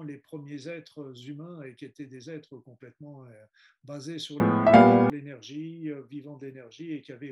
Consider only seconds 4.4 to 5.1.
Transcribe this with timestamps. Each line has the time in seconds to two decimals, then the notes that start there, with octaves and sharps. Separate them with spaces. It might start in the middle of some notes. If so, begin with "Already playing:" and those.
Already playing: A2 F3 G#3 B3
4.67 E5
4.73 A#2 G3 B3 F5